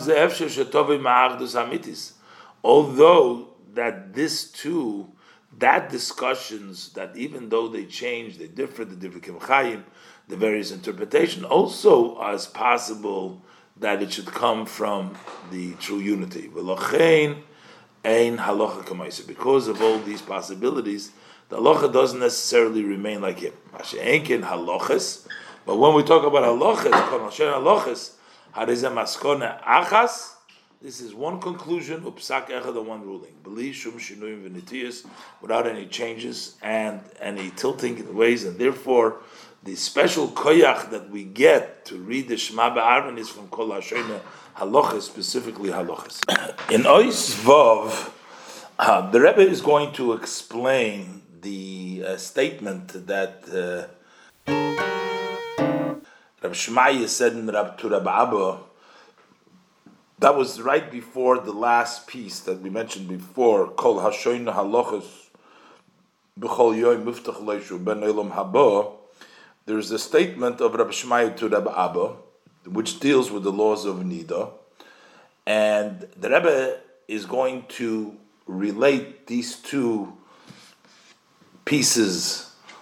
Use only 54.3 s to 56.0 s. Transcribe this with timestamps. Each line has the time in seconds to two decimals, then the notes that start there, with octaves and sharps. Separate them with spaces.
54.48 D3 G#4 A#4 C#5 A5
54.77 F#3 G3 F#6 C#7
55.58 D3 E3 C4 D4 D#4